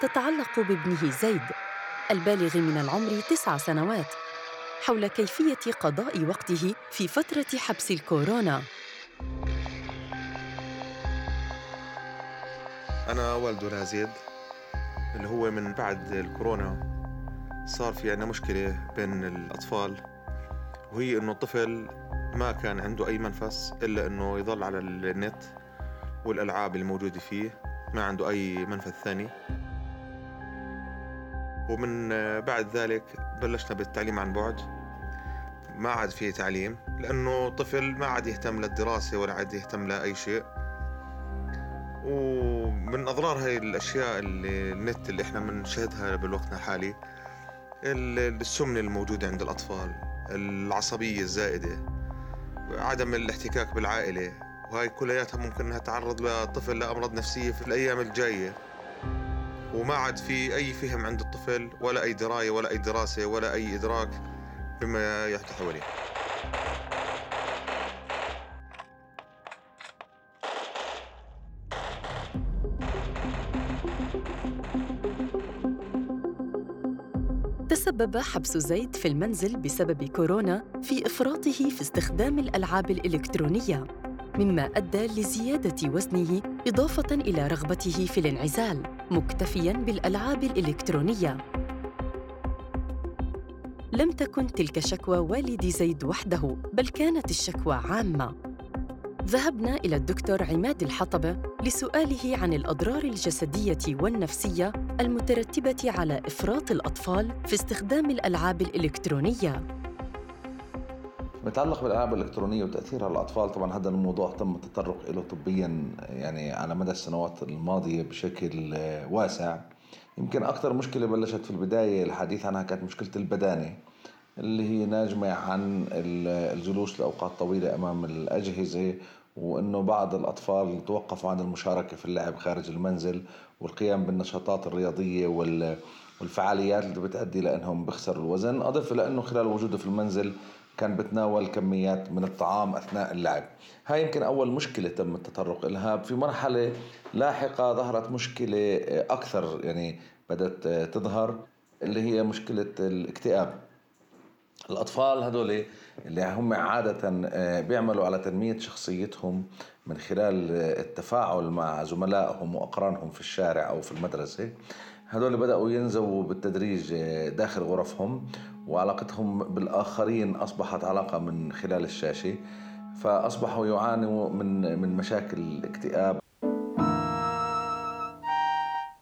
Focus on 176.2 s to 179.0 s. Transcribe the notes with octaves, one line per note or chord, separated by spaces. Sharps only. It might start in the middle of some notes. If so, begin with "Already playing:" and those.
A3 B3 D4
E2 A2 D3 A#3 E6
G5 A#5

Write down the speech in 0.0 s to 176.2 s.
تتعلق بابنه زيد البالغ من العمر تسع سنوات حول كيفية قضاء وقته في فترة حبس الكورونا. أنا والده زيد اللي هو من بعد الكورونا صار في عنا مشكلة بين الأطفال وهي إنه الطفل ما كان عنده أي منفس إلا إنه يضل على النت والألعاب الموجودة فيه ما عنده أي منفذ ثاني. ومن بعد ذلك بلشنا بالتعليم عن بعد. ما عاد فيه تعليم لأنه طفل ما عاد يهتم للدراسة ولا عاد يهتم لأي شيء. ومن أضرار هاي الأشياء اللي النت اللي إحنا بنشاهدها بالوقت الحالي السمنة الموجودة عند الأطفال العصبية الزائدة عدم الاحتكاك بالعائلة وهاي كلياتها ممكن إنها تعرض للطفل لأمراض نفسية في الأيام الجاية. وما عاد في أي فهم عند الطفل ولا أي دراية ولا أي دراسة ولا أي إدراك بما يحدث حواليه. تسبب حبس زيد في المنزل بسبب كورونا في إفراطه في استخدام الألعاب الإلكترونية مما أدى لزيادة وزنه إضافة إلى رغبته في الانعزال مكتفيا بالألعاب الإلكترونية. لم تكن تلك شكوى والد زيد وحده بل كانت الشكوى عامة. ذهبنا إلى الدكتور عماد الحطبة لسؤاله عن الأضرار الجسدية والنفسية المترتبة على إفراط الأطفال في استخدام الألعاب الإلكترونية. متعلق بالألعاب الإلكترونية وتأثيرها على الأطفال طبعا هذا الموضوع تم التطرق له طبيا يعني على مدى السنوات الماضية بشكل واسع. يمكن أكثر مشكلة بلشت في البداية الحديث عنها كانت مشكلة البدانة اللي هي ناجمة عن الجلوس لأوقات طويلة أمام الأجهزة وأنه بعض الأطفال توقفوا عن المشاركة في اللعب خارج المنزل والقيام بالنشاطات الرياضية والفعاليات اللي بتؤدي لأنهم بيخسروا الوزن. أضف إلى أنه خلال وجوده في المنزل كان بتناول كميات من الطعام أثناء اللعب. هاي يمكن أول مشكلة تم التطرق لها في مرحلة لاحقة ظهرت مشكلة أكثر يعني بدأت تظهر اللي هي مشكلة الاكتئاب. الأطفال هذول اللي هم عادة آه، بيعملوا على تنمية شخصيتهم من خلال التفاعل مع زملائهم وأقرانهم في الشارع أو في المدرسة. هذول بدأوا ينزووا بالتدريج آه، داخل غرفهم وعلاقتهم بالآخرين أصبحت علاقة من خلال الشاشة. فأصبحوا يعانوا من من مشاكل الاكتئاب